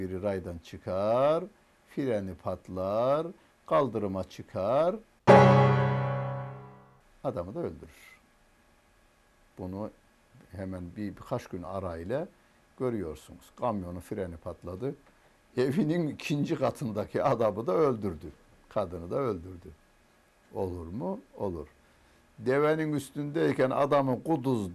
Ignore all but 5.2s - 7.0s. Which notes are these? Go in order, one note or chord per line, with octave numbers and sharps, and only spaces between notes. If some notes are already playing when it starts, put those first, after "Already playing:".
C2 G2 G#4 C#5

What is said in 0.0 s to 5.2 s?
biri raydan çıkar, freni patlar, kaldırıma çıkar,